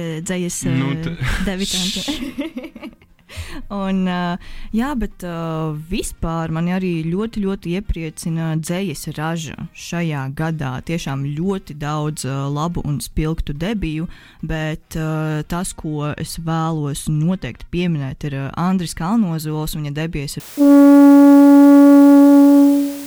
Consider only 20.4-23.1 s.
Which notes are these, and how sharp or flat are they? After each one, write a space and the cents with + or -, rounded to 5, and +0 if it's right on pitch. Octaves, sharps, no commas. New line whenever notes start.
C#4 +35